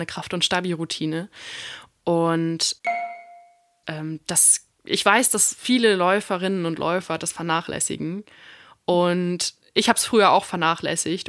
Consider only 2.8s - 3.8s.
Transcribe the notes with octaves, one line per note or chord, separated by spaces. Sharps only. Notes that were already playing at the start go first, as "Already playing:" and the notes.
F5 C#7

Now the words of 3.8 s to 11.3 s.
ähm, das, ich weiß, dass viele Läuferinnen und Läufer das vernachlässigen. Und ich habe es früher auch vernachlässigt